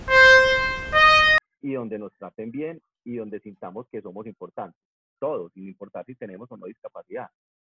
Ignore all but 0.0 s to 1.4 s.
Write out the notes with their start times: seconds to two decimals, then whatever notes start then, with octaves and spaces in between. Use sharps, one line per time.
0.10 C5
0.94 D#5